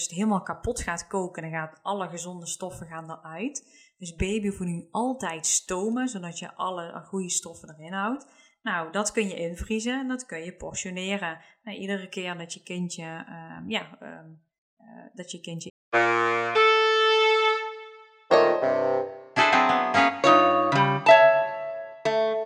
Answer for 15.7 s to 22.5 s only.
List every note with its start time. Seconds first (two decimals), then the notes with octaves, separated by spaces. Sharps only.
15.93 A#2
16.55 A4
18.31 A#2 D#3 A3 C5 C#5 D#5
18.62 G2 C3
19.36 D4 E4 G#4 A4 B4 C5
19.52 F#3 C4 G#4
19.69 B3
19.94 A#3 C#4 G#4 B4 C#5
20.24 G2 D#4 F4 C#5
20.72 C#3 G3
21.06 C#5 E5 A5
22.05 A3